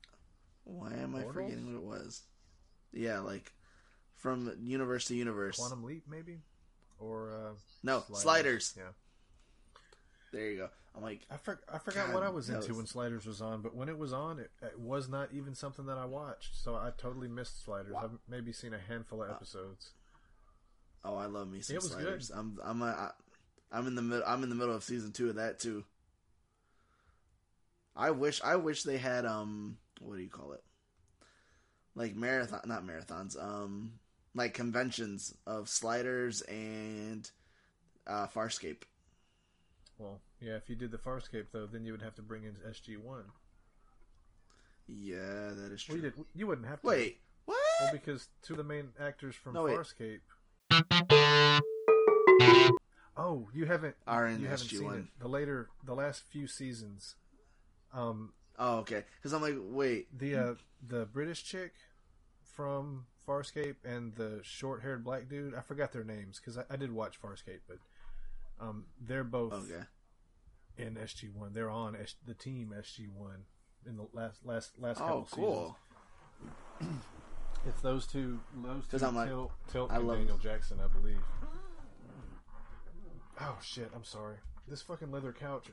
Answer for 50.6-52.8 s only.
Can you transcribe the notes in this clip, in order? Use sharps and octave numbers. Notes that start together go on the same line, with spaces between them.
E3
F3
D3 A4
A4
G#4
F#4
B2
F4
C3